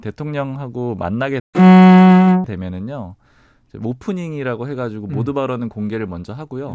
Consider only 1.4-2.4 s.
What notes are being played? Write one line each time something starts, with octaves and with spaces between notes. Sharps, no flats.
F#3